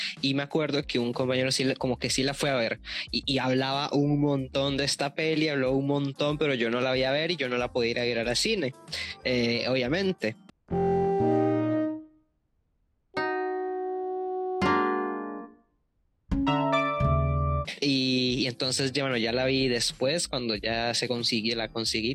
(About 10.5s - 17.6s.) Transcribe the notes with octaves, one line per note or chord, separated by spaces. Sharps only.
F1 F3 G4
A#2 A#3 D#4
D#4 F#4
G#3 A#3 D4 F4
C#4
D3 E5 A#5
D5 E5 D6
D#2 C#3